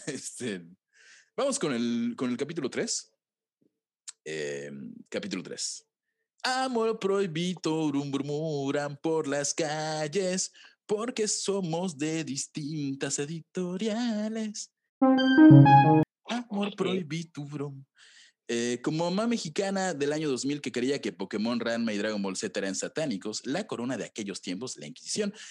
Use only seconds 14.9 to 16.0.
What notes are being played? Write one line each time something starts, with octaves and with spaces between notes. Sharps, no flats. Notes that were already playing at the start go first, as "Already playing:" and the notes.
C4
G6
D#4
C#3
G#5
D#3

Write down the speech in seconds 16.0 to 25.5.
Amor prohibido. Eh, como mamá mexicana del año 2000 que creía que Pokémon, Ranma y Dragon Ball Z eran satánicos, la corona de aquellos tiempos, la Inquisición,